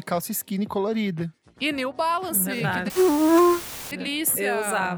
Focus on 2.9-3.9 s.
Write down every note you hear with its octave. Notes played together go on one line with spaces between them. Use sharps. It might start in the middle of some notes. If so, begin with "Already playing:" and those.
F#4
D4
D#4
E4
F4